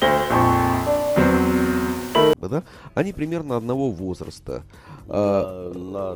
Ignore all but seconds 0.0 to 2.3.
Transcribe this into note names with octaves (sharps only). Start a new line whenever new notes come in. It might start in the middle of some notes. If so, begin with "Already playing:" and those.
D2 C5 A#6 G7
A#1 F2 C#6
D4
E2 F#3 C4
D#3 A3 E5 B5 F#7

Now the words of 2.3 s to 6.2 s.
бы, да? Они примерно одного возраста. А, На,